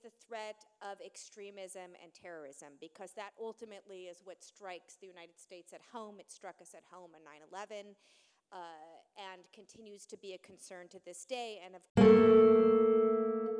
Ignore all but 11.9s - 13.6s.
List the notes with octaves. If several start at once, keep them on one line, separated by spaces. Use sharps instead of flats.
A3 A#3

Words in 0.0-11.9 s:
the threat of extremism and terrorism, because that ultimately is what strikes the United States at home. It struck us at home on 9 11. uh, and continues to be a concern to this day, and of